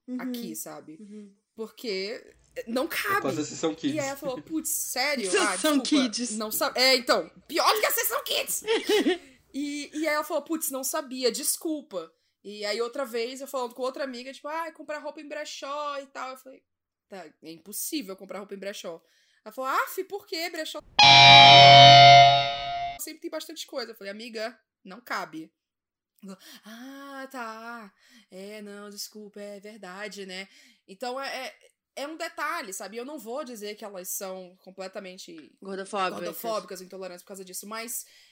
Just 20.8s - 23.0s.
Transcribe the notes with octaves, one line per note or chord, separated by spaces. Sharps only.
F5 G#5